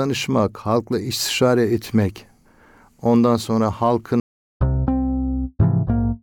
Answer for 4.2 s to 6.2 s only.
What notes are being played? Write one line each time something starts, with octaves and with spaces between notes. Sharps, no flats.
C2 C3
C2 C4
G#2 C3 E3 F3
A#1 G#2 A#3